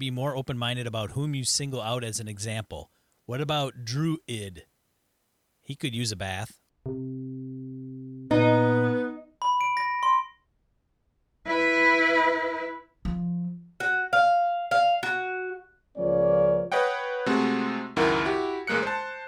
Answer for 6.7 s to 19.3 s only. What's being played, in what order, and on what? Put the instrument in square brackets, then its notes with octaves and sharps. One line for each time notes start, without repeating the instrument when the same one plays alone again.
[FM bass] C3
[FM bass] A#2 [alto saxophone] B3 [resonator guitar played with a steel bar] D#4
[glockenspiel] B5
D7
A#6
C6
[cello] E4 B4
[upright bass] F3
[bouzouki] F#4
F5
F5
F#4
[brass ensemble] C#2 F3 A#3 C#4 C#5 D5
[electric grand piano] B4 C#5 D#5 F#5 G5
C3 G#3 A3 C4 F#4
C#2 F#2 D#3 E4 A#4 F#5
E4 F#4 G4
A1 G#3 A#3 F#6 C#7
C5 A5